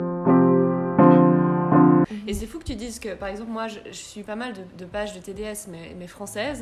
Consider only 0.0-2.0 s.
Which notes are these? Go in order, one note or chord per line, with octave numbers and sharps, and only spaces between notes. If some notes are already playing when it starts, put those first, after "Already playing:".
Already playing: F3 C4
C3 F3 C4 G4
D3 F3 C4
D3 F3 C4